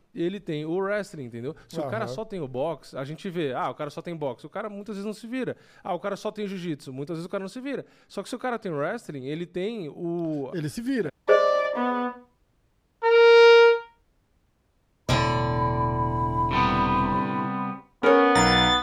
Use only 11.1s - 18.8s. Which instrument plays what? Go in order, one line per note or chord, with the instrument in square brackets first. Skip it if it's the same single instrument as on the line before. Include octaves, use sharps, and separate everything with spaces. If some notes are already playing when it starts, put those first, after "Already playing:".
[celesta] G#4 C5 D#5 [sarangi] D5
[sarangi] B3
[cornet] A#4
[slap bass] E1 [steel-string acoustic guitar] A2 D3 D5 [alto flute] B5
[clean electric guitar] C3 G3 B3
[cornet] B3 [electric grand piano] C#4 [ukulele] A#4 C#5
[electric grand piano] B1 A#5 [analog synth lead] A6